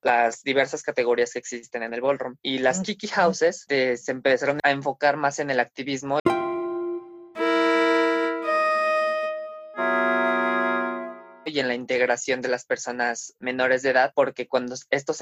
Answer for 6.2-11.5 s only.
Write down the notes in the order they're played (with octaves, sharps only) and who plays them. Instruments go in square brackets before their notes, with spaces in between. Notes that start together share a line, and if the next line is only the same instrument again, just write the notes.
[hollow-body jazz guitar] F4 E5 G5
[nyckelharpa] E4 A#4
D#5
[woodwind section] F#3 B3 F4 G#4 A#4 E5